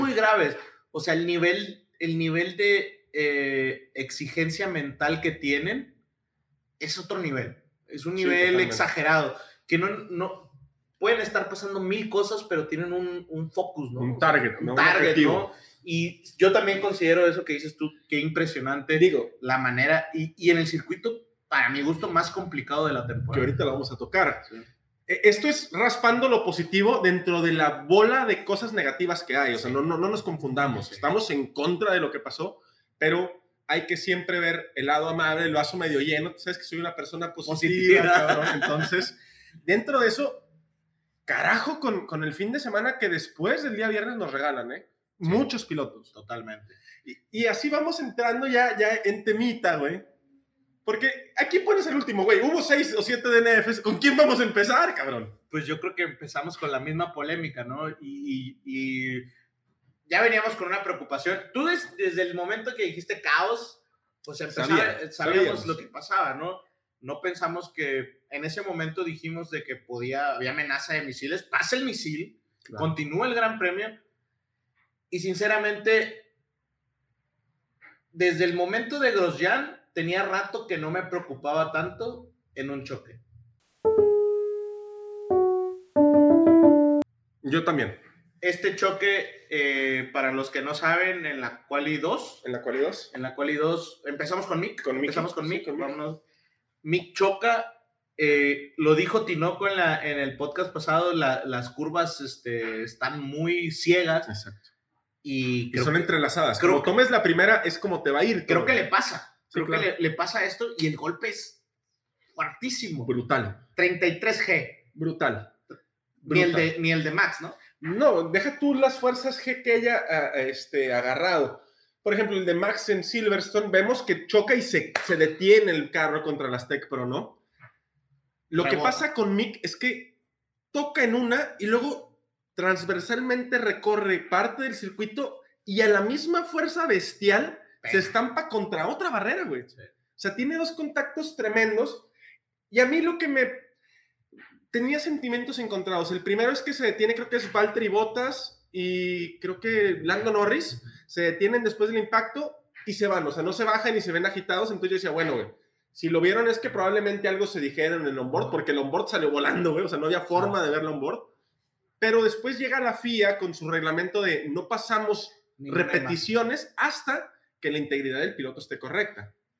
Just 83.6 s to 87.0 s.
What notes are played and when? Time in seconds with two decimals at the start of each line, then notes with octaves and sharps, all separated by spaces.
83.85 A4
83.98 G#4
85.30 F#4
85.96 D4
86.14 D4
86.30 E4
86.46 E4
86.63 D4